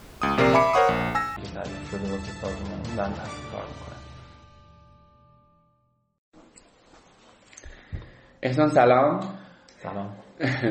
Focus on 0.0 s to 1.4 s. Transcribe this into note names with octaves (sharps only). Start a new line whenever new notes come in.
C#2 D#6
A#1 C3 A#4 D5 C7
E5 G#5 B5 D6 C#7
A#4 C5 C#5 F#5 C#6 D#6
A#1
G#5 E6 A#6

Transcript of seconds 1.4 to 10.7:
که تعریف شده واسه سازمان دارن کار می‌کنن. احسان سلام. سلام.